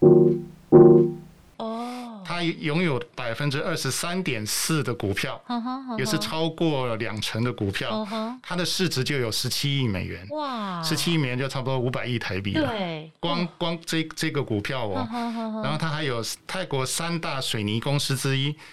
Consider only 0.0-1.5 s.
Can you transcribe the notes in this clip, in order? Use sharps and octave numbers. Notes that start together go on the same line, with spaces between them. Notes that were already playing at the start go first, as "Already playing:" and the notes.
D#3 F#3 A#3 F4
D#3 F#3 A#3 F4